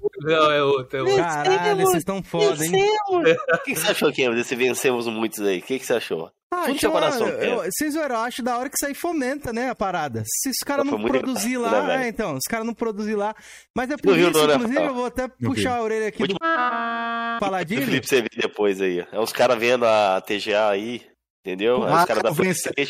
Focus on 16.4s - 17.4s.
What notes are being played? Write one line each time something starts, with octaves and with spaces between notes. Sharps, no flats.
E4
B3
A#3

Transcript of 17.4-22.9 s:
Paladino. Felipe, você vê depois aí. É os caras vendo a TGA aí, entendeu? Ah, da.